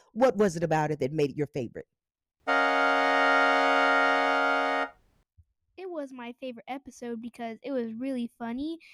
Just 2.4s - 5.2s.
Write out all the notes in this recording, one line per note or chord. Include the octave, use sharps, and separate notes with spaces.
C#4 A#4 D#5 F5 F#5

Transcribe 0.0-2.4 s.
What was it about it that made it your favorite?